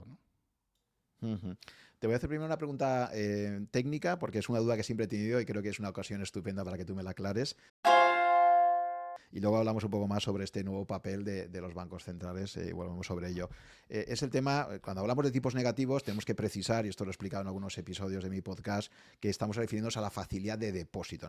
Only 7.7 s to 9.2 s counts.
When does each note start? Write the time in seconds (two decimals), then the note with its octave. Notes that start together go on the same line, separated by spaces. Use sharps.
7.85 F4 C5 F5 G#5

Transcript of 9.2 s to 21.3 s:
Y luego hablamos un poco más sobre este nuevo papel de, los bancos centrales eh, y volvemos sobre ello. Eh, es el tema, cuando hablamos de tipos negativos, tenemos que precisar, y esto lo he explicado en algunos episodios de mi podcast, que estamos refiriéndonos a la facilidad de depósito.